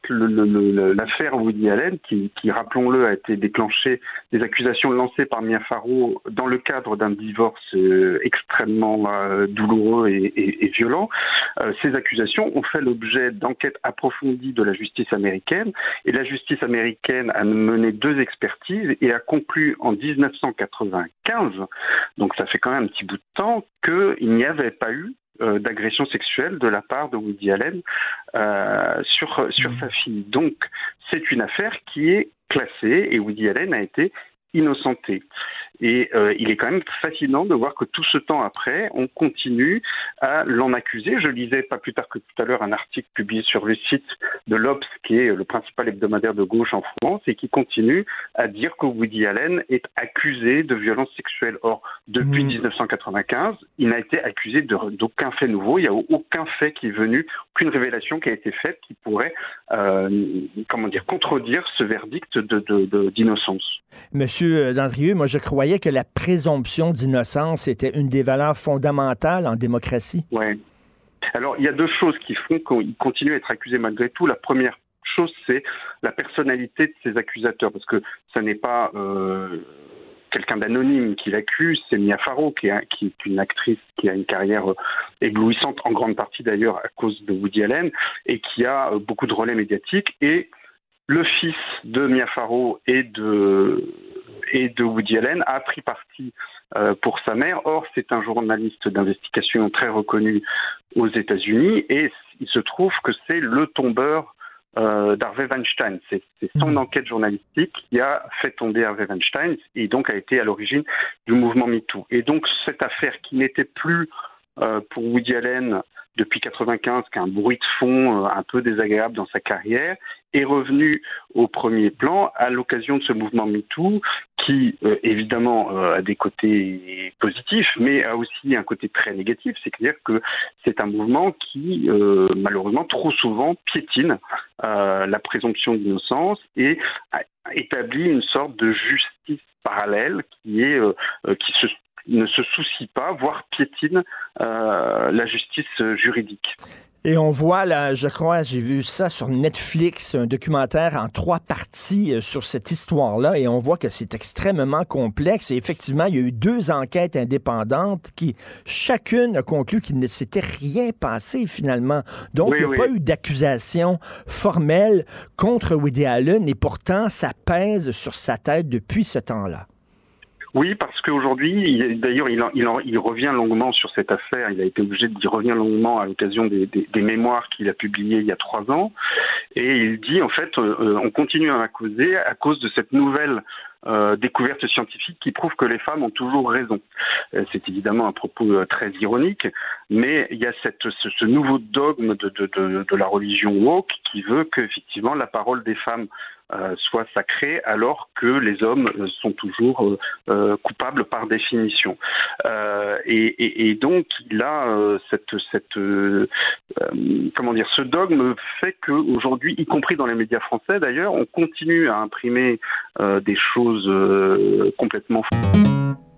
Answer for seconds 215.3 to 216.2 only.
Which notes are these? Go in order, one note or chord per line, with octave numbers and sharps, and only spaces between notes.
A#2
G2
G#3
C#3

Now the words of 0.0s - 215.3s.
l'affaire Woody Allen, qui, qui rappelons-le a été déclenchée des accusations lancées par Mia Farrow dans le cadre d'un divorce euh, extrêmement euh, douloureux et, et, et violent, ces accusations ont fait l'objet d'enquêtes approfondies de la justice américaine. Et la justice américaine a mené deux expertises et a conclu en 1995, donc ça fait quand même un petit bout de temps, qu'il n'y avait pas eu euh, d'agression sexuelle de la part de Woody Allen euh, sur sur mmh. sa fille. Donc c'est une affaire qui est classée et Woody Allen a été innocenté. Et euh, il est quand même fascinant de voir que tout ce temps après, on continue à l'en accuser. Je lisais pas plus tard que tout à l'heure un article publié sur le site de l'Obs, qui est le principal hebdomadaire de gauche en France, et qui continue à dire que Woody Allen est accusé de violence sexuelle. Or, depuis 1995, mmh. il n'a été accusé d'aucun fait nouveau. Il n'y a aucun fait qui est venu, aucune révélation qui a été faite qui pourrait, euh, comment dire, contredire ce verdict d'innocence. De, de, Monsieur Dandrieux, moi je croyais que la présomption d'innocence était une des valeurs fondamentales en démocratie. Oui. Alors, il y a deux choses qui font qu'il continue à être accusé malgré tout. La première chose, c'est la personnalité de ses accusateurs, parce que ça n'est pas euh, quelqu'un d'anonyme qui l'accuse, c'est Mia Farrow, qui est, qui est, une actrice qui a une carrière euh, éblouissante, en grande partie d'ailleurs à cause de Woody Allen, et qui a euh, beaucoup de relais médiatiques. Et le fils de Mia Farrow et de, et de Woody Allen a pris parti euh, pour sa mère. Or, c'est un journaliste d'investigation très reconnu aux États-Unis et il se trouve que c'est le tombeur euh, d'Harvey Weinstein. C'est son mmh. enquête journalistique qui a fait tomber Harvey Weinstein et donc a été à l'origine du mouvement MeToo. Et donc cette affaire qui n'était plus pour Woody Allen depuis 95 qu'un bruit de fond euh, un peu désagréable dans sa carrière, est revenu au premier plan à l'occasion de ce mouvement MeToo qui euh, évidemment euh, a des côtés positifs, mais a aussi un côté très négatif, c'est-à-dire que c'est un mouvement qui malheureusement trop souvent piétine la présomption d'innocence et établit une sorte de justice parallèle qui est qui se ne se soucie pas, voire piétine euh, la justice juridique. Et on voit là, je crois, j'ai vu ça sur Netflix, un documentaire en trois parties euh, sur cette histoire-là, et on voit que c'est extrêmement complexe. Et effectivement, il y a eu deux enquêtes indépendantes qui, chacune a conclu qu'il ne s'était rien passé finalement. Donc, il n'y a pas eu d'accusation formelle contre Woody Allen, et pourtant, ça pèse sur sa tête depuis ce temps-là. Oui, parce qu'aujourd'hui, d'ailleurs, il, revient longuement sur cette affaire. Il a été obligé d'y revenir longuement à l'occasion des, mémoires qu'il a publiées il y a trois ans. Et il dit, en fait, euh, euh, on continue à causer à cause de cette nouvelle euh, découverte scientifique qui prouve que les femmes ont toujours raison. C'est évidemment un propos très ironique, mais il y a ce, nouveau dogme de, de, la religion woke qui veut qu'effectivement la parole des femmes soit sacré alors que les hommes euh, sont toujours euh, coupables par définition. Et, donc là, cette, cette comment dire, ce dogme fait qu'aujourd'hui, y compris dans les médias français d'ailleurs, on continue à imprimer des choses complètement